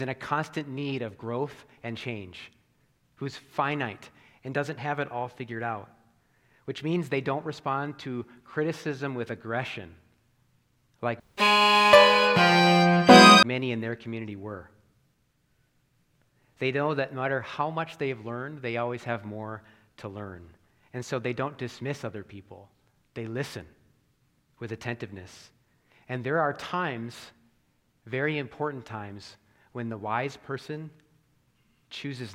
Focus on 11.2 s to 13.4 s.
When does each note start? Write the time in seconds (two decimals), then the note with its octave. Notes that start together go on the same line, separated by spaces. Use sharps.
11.39 G#3 G#5
11.93 B4 D5 A6
12.36 F3 F4 G5
13.09 F#3 G#3 B3 E4 D#6 G6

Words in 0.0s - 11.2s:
in a constant need of growth and change, who's finite and doesn't have it all figured out, which means they don't respond to criticism with aggression like